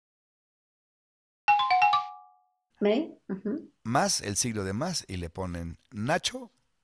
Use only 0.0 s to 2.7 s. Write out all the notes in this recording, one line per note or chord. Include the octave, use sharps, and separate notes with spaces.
G#5
C6
F#5
G#5
D6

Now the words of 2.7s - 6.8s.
May. Más el siglo de más y le ponen Nacho,